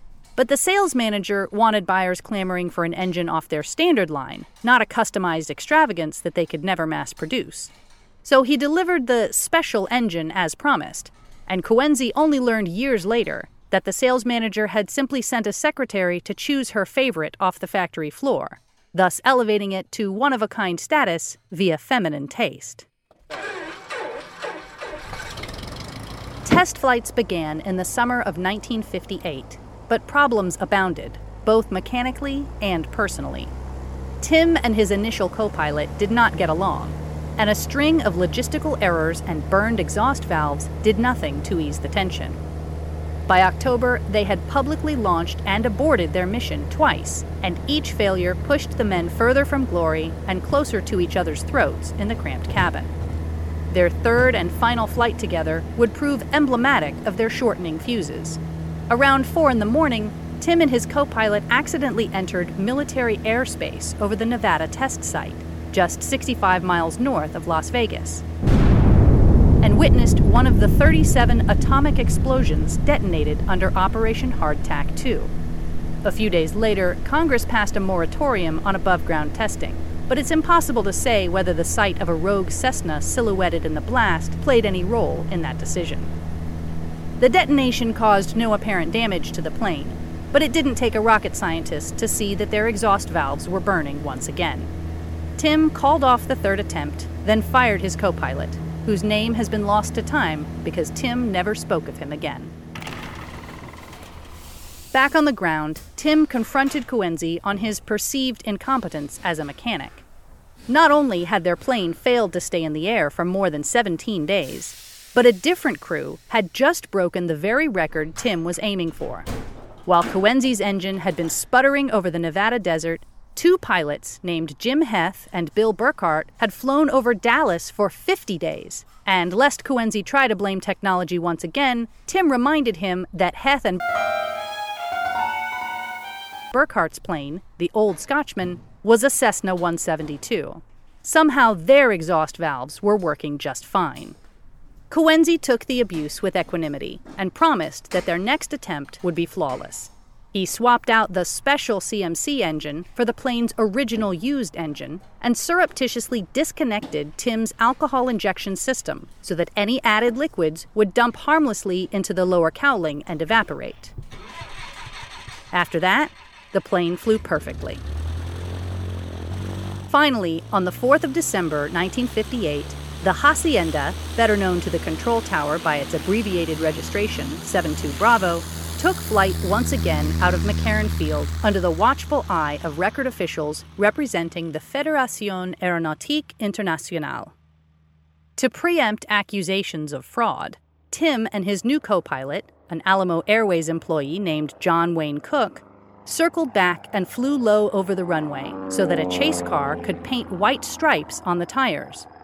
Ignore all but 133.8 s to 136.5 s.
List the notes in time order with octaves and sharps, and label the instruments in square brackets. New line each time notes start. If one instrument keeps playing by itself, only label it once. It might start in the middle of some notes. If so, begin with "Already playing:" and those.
Already playing: [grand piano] F5 F#5
E5
[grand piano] D#5 [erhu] G5
[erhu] G#5
F5
[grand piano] F#5
F#5
A#5
[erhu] F#5 [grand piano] A5
[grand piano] B5
A#5
[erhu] G5
[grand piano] G#5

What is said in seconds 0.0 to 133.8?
But the sales manager wanted buyers clamoring for an engine off their standard line, not a customized extravagance that they could never mass produce. So he delivered the special engine as promised, and Kuenzi only learned years later that the sales manager had simply sent a secretary to choose her favorite off the factory floor, thus elevating it to one of a kind status via feminine taste. Test flights began in the summer of 1958 but problems abounded, both mechanically and personally. Timm and his initial co pilot did not get along, and a string of logistical errors and burned exhaust valves did nothing to ease the tension. By October, they had publicly launched and aborted their mission twice, and each failure pushed the men further from glory and closer to each other's throats in the cramped cabin. Their third and final flight together would prove emblematic of their shortening fuses. Around 4 in the morning, Timm and his co pilot accidentally entered military airspace over the Nevada test site, just 65 miles north of Las Vegas, and witnessed one of the 37 atomic explosions detonated under Operation Hardtack 2. A few days later, Congress passed a moratorium on above ground testing, but it's impossible to say whether the sight of a rogue Cessna silhouetted in the blast played any role in that decision. The detonation caused no apparent damage to the plane, but it didn't take a rocket scientist to see that their exhaust valves were burning once again. Timm called off the third attempt, then fired his co pilot, whose name has been lost to time because Timm never spoke of him again. Back on the ground, Timm confronted Kuenzi on his perceived incompetence as a mechanic. Not only had their plane failed to stay in the air for more than 17 days, but a different crew had just broken the very record Timm was aiming for. While Kuenzi's engine had been sputtering over the Nevada desert, two pilots named Jim Heth and Bill Burkhart had flown over Dallas for 50 days. And lest Kuenzi try to blame technology once again, Timm reminded him that Heth and